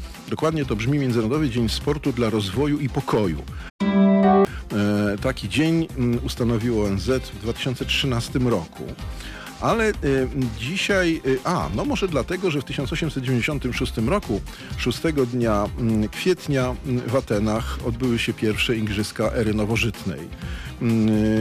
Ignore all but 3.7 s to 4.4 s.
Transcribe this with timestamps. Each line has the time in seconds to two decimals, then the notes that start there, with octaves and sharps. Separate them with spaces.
3.80 G3 E4
4.23 F#4 G4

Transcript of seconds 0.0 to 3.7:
Dokładnie to brzmi Międzynarodowy Dzień Sportu dla Rozwoju i Pokoju.